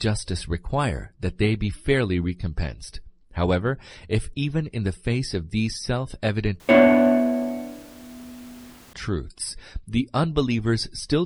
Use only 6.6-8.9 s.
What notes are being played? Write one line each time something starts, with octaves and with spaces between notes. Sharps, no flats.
B3 D4 E4 C#5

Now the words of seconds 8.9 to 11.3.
truths, the unbelievers still